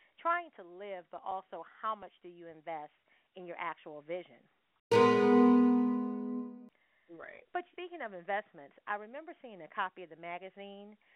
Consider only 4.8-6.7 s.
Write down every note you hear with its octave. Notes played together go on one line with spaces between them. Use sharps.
G#3 B3 A#4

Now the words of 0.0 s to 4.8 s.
trying to live, but also how much do you invest in your actual vision.